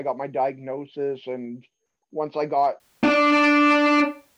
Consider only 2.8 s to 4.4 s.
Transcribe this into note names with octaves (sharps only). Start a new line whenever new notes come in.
D4 D5